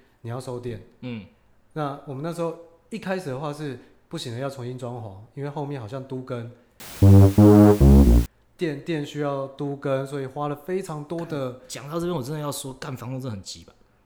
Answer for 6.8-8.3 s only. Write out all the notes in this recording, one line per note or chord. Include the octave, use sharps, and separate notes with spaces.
G2
G#2
C#2
A#1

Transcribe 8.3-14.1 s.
店店需要都跟，所以花了非常多的。讲到这边，我真的要说，干房东真的很急吧？